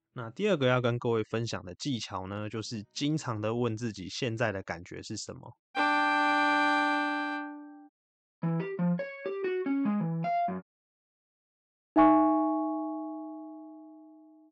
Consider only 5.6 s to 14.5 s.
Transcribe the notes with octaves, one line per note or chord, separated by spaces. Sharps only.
D4 G5
E3
G4
F3
C#5
G4
F#4
C#4
G#3
E3
F5
F#2
D#4 E5 G#5 C#6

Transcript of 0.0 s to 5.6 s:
那第二个要跟各位分享的技巧呢，就是经常的问自己现在的感觉是什么。